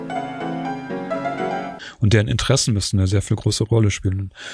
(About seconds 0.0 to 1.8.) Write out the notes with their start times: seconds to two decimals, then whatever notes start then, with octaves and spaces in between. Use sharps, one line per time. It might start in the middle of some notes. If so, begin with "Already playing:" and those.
Already playing: C#3 E3 A3 C4
0.10 F#5
0.15 C#3 F5
0.40 E3 A3 C4 F#5
0.65 C#3 G5
0.90 F#3 A#3 C#4
1.11 C#3 E5
1.25 F5
1.38 F#3 A#3 C#4 F#5
1.51 G5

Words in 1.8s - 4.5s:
Und deren Interessen müssten eine sehr viel größere Rolle spielen.